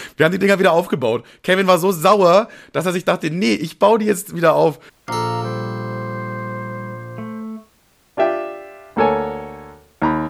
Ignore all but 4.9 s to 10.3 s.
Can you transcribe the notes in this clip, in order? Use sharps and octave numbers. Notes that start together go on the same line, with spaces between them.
A#1 A4 F5 A#5
G3 C5
A3
D4 F4 G4 E5 G5
D2 A#3 A4 C#5 G#5
D#2 A#5 B5